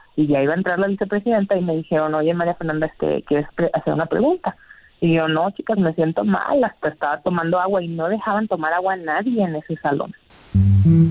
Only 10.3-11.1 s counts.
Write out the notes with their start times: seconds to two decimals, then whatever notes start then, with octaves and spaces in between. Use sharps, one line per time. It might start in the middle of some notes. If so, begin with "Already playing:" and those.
10.55 G2
10.85 E3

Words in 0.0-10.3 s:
y ya iba a entrar la vicepresidenta y me dijeron, oye María Fernanda, este, ¿quieres hacer una pregunta? Y yo, no, chicas, me siento mal, hasta estaba tomando agua y no dejaban tomar agua a nadie en ese salón,